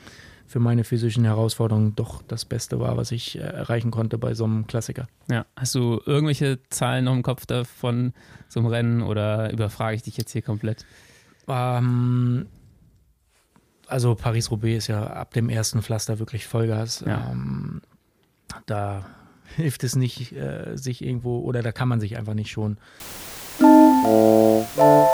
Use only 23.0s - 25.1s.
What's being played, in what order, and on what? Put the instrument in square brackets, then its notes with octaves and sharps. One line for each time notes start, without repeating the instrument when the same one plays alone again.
[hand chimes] C4 A5 [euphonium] D#4
[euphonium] A2 [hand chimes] F5
[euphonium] D3 [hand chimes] C5 E5 A5